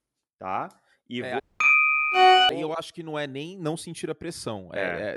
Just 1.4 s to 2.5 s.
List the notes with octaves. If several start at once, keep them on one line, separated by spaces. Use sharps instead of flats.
D#6 D7 D#7
F#4 F#5